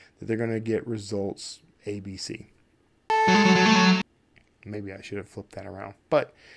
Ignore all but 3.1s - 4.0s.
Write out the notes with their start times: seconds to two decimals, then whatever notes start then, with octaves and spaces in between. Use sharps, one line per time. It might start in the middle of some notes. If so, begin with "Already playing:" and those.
Already playing: A4
3.28 F#3
3.35 G#3
3.45 F#3
3.56 F#3
3.66 A3
3.76 F#3